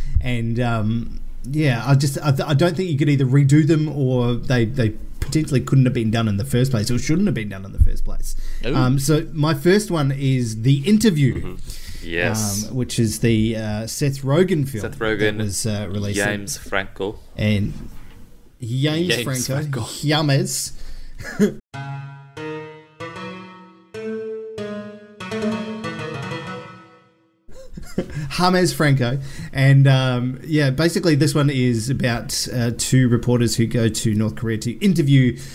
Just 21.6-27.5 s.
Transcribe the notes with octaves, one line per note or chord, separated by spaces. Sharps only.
C#3
D#3
E3
F#3
A3
G#3
F#3
A3
G#3
F#3
E3
D#3
C#3
F#3
E3
F#3